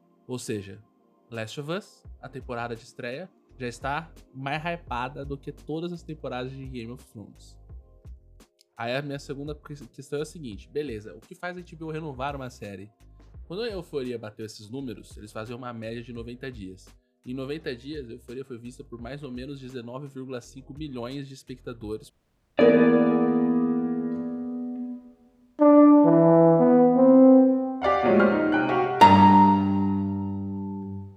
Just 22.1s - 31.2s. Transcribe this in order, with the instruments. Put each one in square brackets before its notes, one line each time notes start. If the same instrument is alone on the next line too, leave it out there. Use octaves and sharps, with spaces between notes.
[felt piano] E3 A#3 A#4 [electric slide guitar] B3 G#4 D5
[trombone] D4
E3
B3
C4
[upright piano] G4 D5 F5 F#5
A#2 F3 F#3 G#3 A3 C#4
G4 C5 F6
D#4
C3 G5 F#6
F#4 G4 F5
[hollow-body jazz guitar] G2 A#5